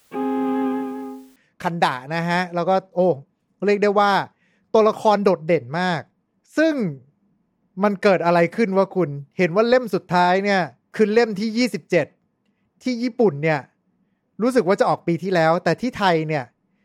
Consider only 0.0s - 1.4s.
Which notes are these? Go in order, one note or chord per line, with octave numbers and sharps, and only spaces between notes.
C4 G#4